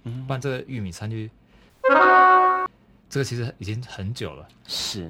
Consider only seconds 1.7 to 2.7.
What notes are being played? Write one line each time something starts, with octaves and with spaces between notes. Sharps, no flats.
C5
C#4
D#4
F#4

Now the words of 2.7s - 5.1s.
这个其实已经很久了，是。